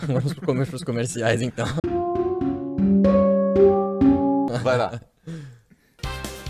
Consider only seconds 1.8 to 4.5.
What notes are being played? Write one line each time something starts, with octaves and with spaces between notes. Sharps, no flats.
F4
F#4
C#4
G3
C#5
G4
C#4